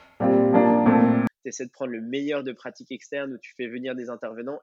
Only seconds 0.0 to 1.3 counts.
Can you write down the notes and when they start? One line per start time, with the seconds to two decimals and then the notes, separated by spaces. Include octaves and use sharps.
0.20 A#2 G3 C4 F4
0.53 F3 A#3 D4 F4
0.86 A#2 A3 C4